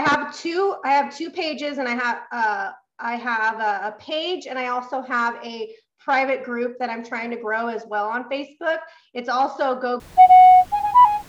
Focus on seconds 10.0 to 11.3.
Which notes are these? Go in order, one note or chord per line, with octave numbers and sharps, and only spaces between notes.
F#5
F#5
G#5
G#5
B5
G#5